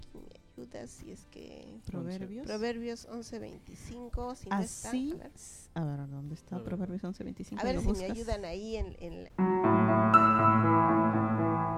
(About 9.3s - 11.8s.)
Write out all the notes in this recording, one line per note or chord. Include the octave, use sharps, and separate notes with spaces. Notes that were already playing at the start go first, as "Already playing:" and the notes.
F#3
A2
A2
A2 E6
A2
E3
A2
A2
E3